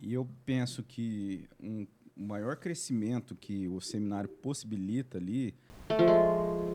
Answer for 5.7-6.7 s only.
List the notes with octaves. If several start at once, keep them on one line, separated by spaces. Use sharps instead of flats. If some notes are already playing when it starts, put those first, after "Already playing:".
A3
F3
G#3